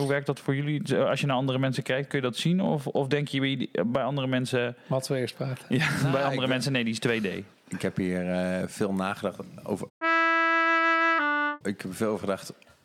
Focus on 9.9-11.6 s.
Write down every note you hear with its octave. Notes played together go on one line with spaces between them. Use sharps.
E4
D4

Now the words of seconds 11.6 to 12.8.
Ik heb er veel over gedacht